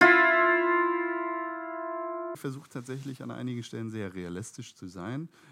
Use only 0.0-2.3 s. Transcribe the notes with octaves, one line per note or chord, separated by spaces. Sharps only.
E4 F4